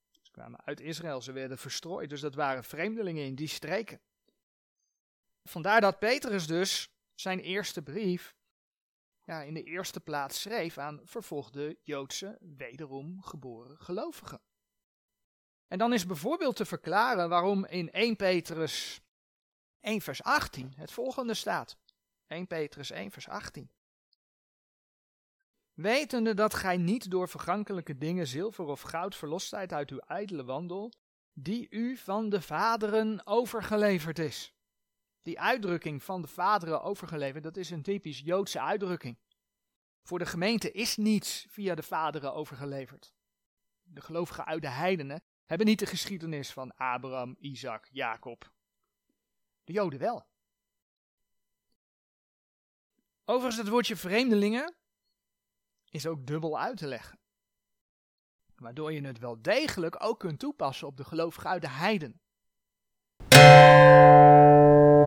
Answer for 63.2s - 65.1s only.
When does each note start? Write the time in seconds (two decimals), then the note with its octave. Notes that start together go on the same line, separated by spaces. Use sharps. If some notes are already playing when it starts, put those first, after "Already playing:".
63.32 D3 C5